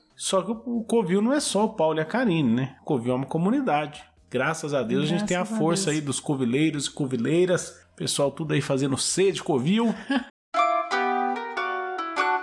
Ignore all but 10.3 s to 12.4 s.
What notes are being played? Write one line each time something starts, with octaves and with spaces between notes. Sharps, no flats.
E4 F4 D6
B3 G4 B5
A#4
F#4 D5 F5
E4
D4 F#4 D6 F#6